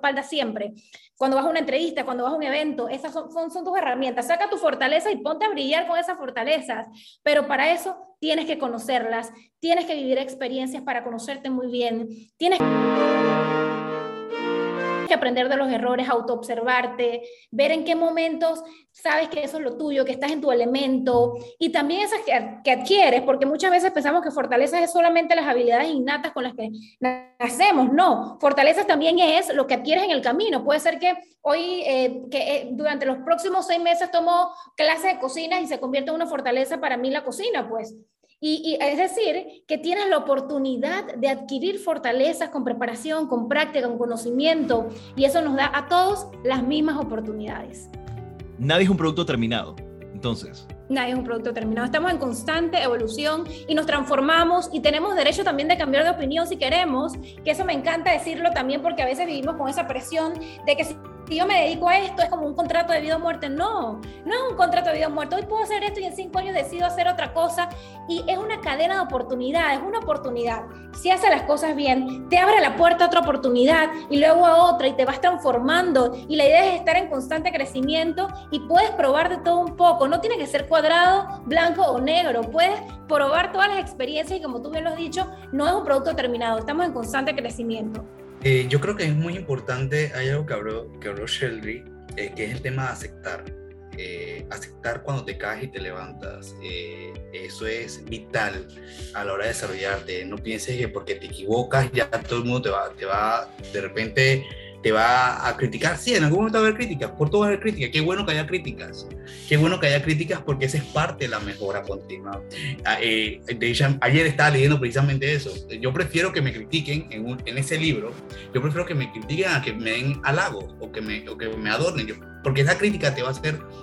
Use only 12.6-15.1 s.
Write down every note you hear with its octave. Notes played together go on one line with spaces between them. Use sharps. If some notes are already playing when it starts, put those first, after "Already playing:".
Already playing: D#3 A3 C4
D5
A#4
A4
F3 A#3 D4 A#4
C5